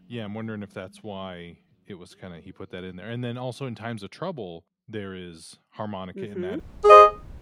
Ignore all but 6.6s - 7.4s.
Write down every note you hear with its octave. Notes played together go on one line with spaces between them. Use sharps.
G#4 C5 D#5